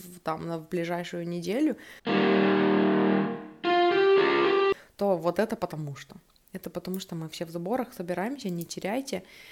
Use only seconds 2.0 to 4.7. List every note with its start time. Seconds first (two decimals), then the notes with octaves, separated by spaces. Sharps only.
2.07 D#3 G3 A#3
3.65 F4
3.91 G4
4.18 F4 G#4
4.45 G4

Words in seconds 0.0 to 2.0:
там на ближайшую неделю,